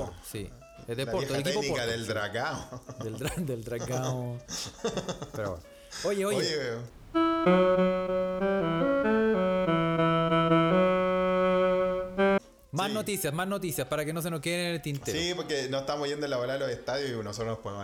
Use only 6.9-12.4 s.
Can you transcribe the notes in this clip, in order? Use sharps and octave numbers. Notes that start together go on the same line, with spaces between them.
E4
F#3
F#3
F#3
G3
E3
C#4
A3
F#3
E3
E3
E3
E3
F#3
G3